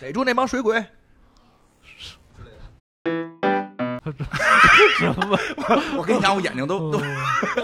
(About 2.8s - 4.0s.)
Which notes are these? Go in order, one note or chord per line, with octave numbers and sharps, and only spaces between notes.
E3
G3 B3 D4 G4
B2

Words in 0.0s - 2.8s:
逮住那帮水鬼。